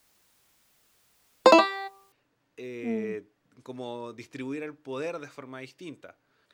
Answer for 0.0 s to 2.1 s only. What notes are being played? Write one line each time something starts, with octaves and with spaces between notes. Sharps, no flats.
C5
E4
G4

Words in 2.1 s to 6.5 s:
Eh, mm. Como distribuir el poder de forma distinta.